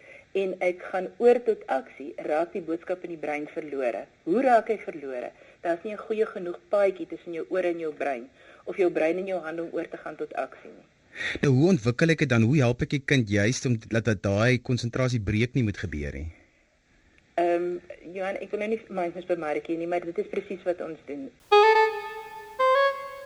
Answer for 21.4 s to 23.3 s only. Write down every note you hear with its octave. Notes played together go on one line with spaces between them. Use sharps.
G#4
A4
A4
C5
C#5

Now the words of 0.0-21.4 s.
en ek gaan oor tot aksie, raak die boodskap in die brein verlore. Hoe raak hy verlore? Daar's nie 'n goeie genoeg paadjie tussen jou ore en jou brein of jou brein en jou hande om oor te gaan tot aksie nie. Nou hoe ontwikkel ek dit dan? Hoe help ek die kind juist om dat daai konsentrasie breek nie moet gebeur nie? Ehm um, Johan, ek wil nou nie mindfulness bemark nie, maar dit is presies wat ons doen.